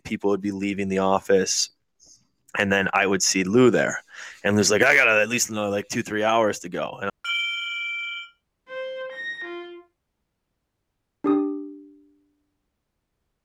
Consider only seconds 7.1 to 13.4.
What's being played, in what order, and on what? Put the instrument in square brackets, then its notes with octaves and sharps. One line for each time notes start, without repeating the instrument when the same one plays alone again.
[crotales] F6 D7 F#7 G7
[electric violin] C5
A#6
F4
[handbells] D4 G4 D#6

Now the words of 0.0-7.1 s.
People would be leaving the office, and then I would see Lou there, and Lou's like, "I got at least another like two, three hours to go." And